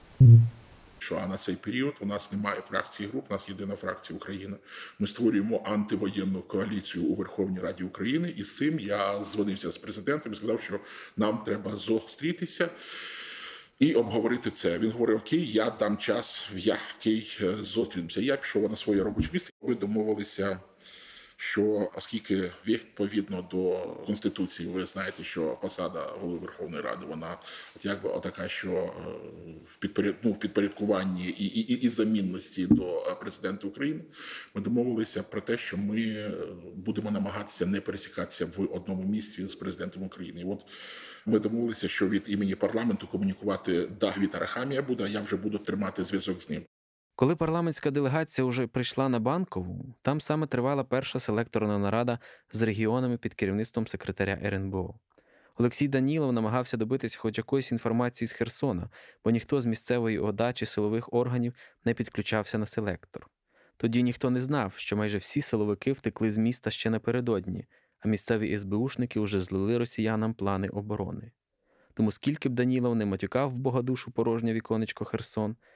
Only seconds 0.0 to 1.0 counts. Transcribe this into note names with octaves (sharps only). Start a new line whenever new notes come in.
C3
A#2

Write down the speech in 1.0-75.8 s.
Що на цей період у нас немає фракції груп, у нас єдина фракція Україна. Ми створюємо антивоєнну коаліцію у Верховній Раді України. І з цим я зводився з президентом і сказав, що нам треба зустрітися. і обговорити це. Він говорив: Окей, я дам час, в який е, зустрінемося. Я пішов на своє робоче місце. Ми домовилися що оскільки відповідно до конституції, ви знаєте, що посада голови Верховної Ради вона от якби отака, що е, в підпоряд... ну, в підпорядкуванні і, і, і замінності до президента України, ми домовилися про те, що ми е, будемо намагатися не пересікатися в одному місці з президентом України. І От ми домовилися, що від імені парламенту комунікувати Дагвіт Арахамія буде. а Я вже буду тримати зв'язок з ним. Коли парламентська делегація вже прийшла на банкову, там саме тривала перша селекторна нарада з регіонами під керівництвом секретаря РНБО. Олексій Данілов намагався добитися хоч якоїсь інформації з Херсона, бо ніхто з місцевої ОДА чи силових органів не підключався на селектор. Тоді ніхто не знав, що майже всі силовики втекли з міста ще напередодні, а місцеві СБУшники уже злили росіянам плани оборони. Тому скільки б Данілов не матюкав в богодушу порожнє віконечко Херсон,